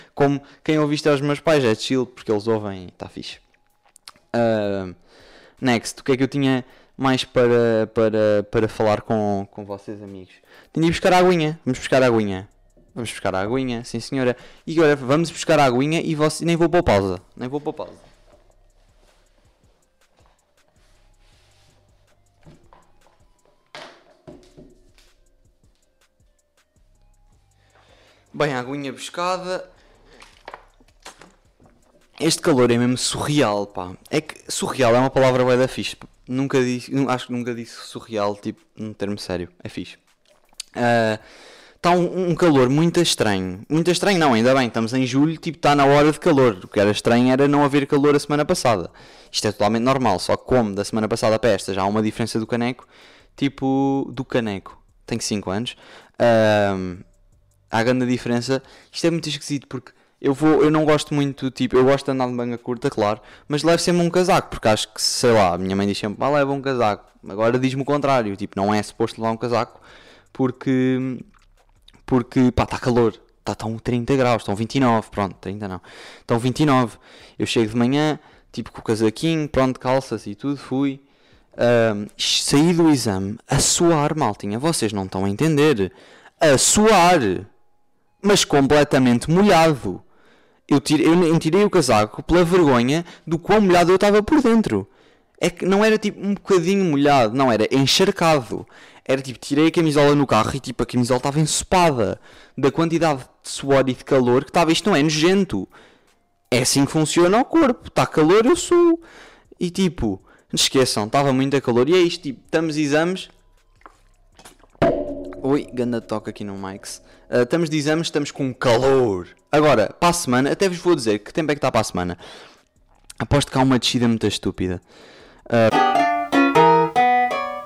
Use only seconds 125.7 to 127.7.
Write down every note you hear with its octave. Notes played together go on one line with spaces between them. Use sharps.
B3 D4 G4 G#4
D4 F5
C#4 F4 B4
E3 G#4 A#4
B3
C#5 D5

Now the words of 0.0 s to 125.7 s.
como quem ouviste aos meus pais, é chill, porque eles ouvem e está fixe. Ah, next, o que é que eu tinha mais para, para, para falar com, com vocês, amigos? Tinha de buscar a aguinha. Vamos buscar a aguinha. Vamos buscar a aguinha, sim senhora. E agora vamos buscar a aguinha e você, nem vou pôr pausa. Nem vou pôr pausa. Bem, a aguinha buscada. Este calor é mesmo surreal, pá. É que surreal é uma palavra bué da fixe. Nunca disse, acho que nunca disse surreal, tipo, num termo sério. É fixe. Está está um, um calor muito estranho. Muito estranho, não, ainda bem, estamos em julho, tipo, está na hora de calor. O que era estranho era não haver calor a semana passada. Isto é totalmente normal, só que como da semana passada para esta já há uma diferença do caneco, tipo, do caneco. Tenho 5 anos. ahm, há grande diferença. Isto é muito esquisito porque eu vou, eu não gosto muito, tipo, eu gosto de andar de manga curta, claro, mas levo sempre um casaco, porque acho que, sei lá, a minha mãe diz sempre, ah, leva um casaco. Agora diz-me o contrário, tipo, não é suposto levar um casaco, porque, porque, pá, está calor. Está, estão 30 graus, estão 29, pronto, 30 não. Estão 29. Eu chego de manhã, tipo, com o casaquinho, pronto, calças e tudo, fui. Ahm, saí do exame a suar, maltinha. Vocês não estão a entender. A suar. Mas completamente molhado. Eu tirei, eu tirei o casaco pela vergonha do quão molhado eu estava por dentro. É que não era tipo um bocadinho molhado, não, era encharcado. Era tipo, tirei a camisola no carro e tipo, a camisola estava ensopada da quantidade de suor e de calor que estava. Isto não é nojento. É assim que funciona o corpo. Está calor, eu sou. E tipo, esqueçam, estava muito a calor. E é isto, tipo, estamos exames. Oi, ganda toca aqui no Mike's. Ah, estamos de exames, estamos com calor. Agora, para a semana, até vos vou dizer que tempo é que está para a semana. Aposto que há uma descida muito estúpida. Ah,